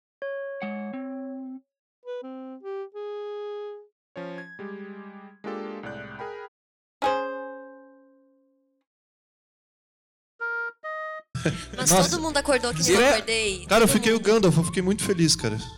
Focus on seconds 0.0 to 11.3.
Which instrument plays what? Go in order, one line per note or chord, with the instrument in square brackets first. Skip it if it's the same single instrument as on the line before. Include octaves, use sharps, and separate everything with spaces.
[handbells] C#5
[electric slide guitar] G#3 F#5
C4
[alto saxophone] B4
C4
G4
G#4
[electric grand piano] F3 C#4 C#5
G#6
G3 G#3 G4
G#3 A#3 D4 F4 G4 A4
C2 A2 G#3 D5 F#6 G6
G#4 A#4 G5 B5
[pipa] C#4 G#4 C5
[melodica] A#4
D#5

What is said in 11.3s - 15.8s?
Mas Nossa. todo mundo acordou que eu acordei. Cara, eu fiquei o. Gandalf, eu fiquei muito feliz, cara.